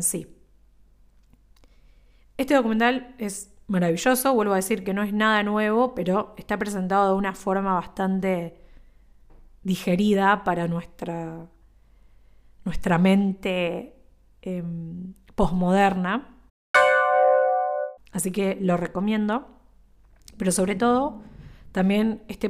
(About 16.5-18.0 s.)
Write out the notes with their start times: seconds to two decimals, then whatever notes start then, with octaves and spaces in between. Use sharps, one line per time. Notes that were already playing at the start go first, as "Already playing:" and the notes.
16.74 C5 D5 F#5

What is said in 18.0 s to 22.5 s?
así que lo recomiendo. Pero sobre todo, también este